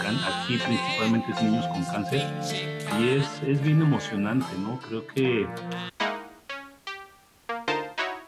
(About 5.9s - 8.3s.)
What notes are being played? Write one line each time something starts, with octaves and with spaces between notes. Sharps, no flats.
G#3 A#3 D#4 E4 F#5
C#4
G4
A#3
D2 D#4 F4 A#4 C5 A5
D#4 E4 F#4 C#5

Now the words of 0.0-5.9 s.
cáncer, aquí principalmente es niños con cáncer, y es, es bien emocionante, ¿no? Creo que